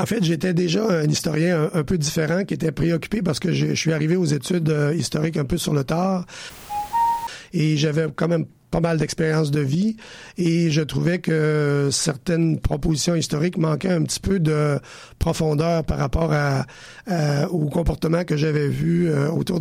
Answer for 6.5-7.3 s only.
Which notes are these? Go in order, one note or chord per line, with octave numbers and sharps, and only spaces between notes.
G#5
A#5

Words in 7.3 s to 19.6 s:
et j'avais quand même pas mal d'expérience de vie et je trouvais que certaines propositions historiques manquaient un petit peu de profondeur par rapport à, au comportement que j'avais vu euh, autour